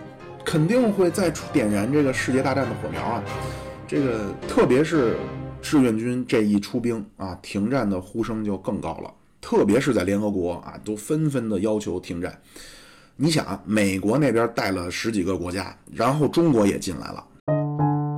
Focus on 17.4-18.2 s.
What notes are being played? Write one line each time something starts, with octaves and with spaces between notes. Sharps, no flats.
D3 D#5
D3 G#5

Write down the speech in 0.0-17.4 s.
肯定会再点燃这个世界大战的火苗啊！这个特别是志愿军这一出兵啊，停战的呼声就更高了，特别是在联合国啊，都纷纷的要求停战。你想，美国那边带了十几个国家，然后中国也进来了。